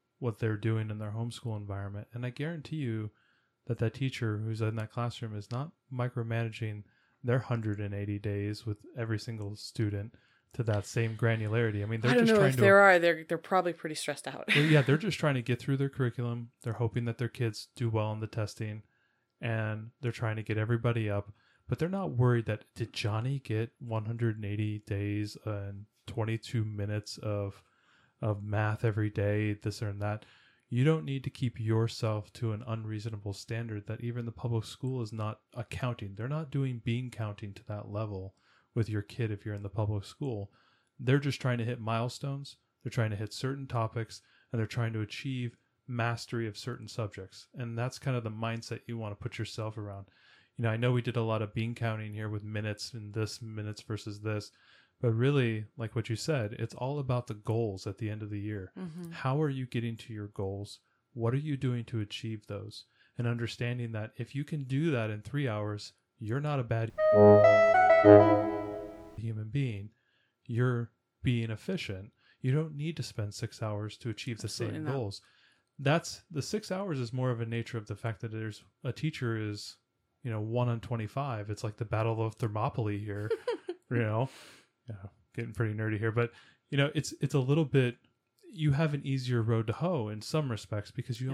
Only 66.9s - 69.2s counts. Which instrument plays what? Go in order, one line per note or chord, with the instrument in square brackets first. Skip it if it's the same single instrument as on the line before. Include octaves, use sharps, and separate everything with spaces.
[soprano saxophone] D#5
[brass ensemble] G#2
[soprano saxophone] E5
F#5
E5
[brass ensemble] G#2 [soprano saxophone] D#5
[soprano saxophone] E4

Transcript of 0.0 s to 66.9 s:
what they're doing in their homeschool environment and i guarantee you that that teacher who's in that classroom is not micromanaging their 180 days with every single student to that same granularity i mean they're i don't just know trying if to there are they're they're probably pretty stressed out well, yeah, they're just trying to get through their curriculum. They're hoping that their kids do well on the testing, and they're trying to get everybody up. But they're not worried that did Johnny get 180 days and 22 minutes of of math every day, this or that. You don't need to keep yourself to an unreasonable standard that even the public school is not accounting. They're not doing bean counting to that level with your kid if you're in the public school. They're just trying to hit milestones. They're trying to hit certain topics and they're trying to achieve mastery of certain subjects. And that's kind of the mindset you want to put yourself around. You know, I know we did a lot of bean counting here with minutes and this minutes versus this, but really, like what you said, it's all about the goals at the end of the year. Mm-hmm. How are you getting to your goals? What are you doing to achieve those? And understanding that if you can do that in three hours, you're not a bad